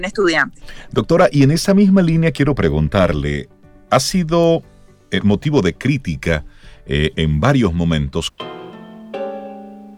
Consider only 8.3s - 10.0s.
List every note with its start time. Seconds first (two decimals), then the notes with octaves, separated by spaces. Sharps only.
8.40 B2 E3 F3 A4 D#5 C6
8.73 A3
9.14 G#3 C#4 G4 A4 C#5 D5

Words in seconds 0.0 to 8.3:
estudiante. Doctora, y en esa misma línea quiero preguntarle, ¿ha sido eh, motivo de crítica eh, en varios momentos,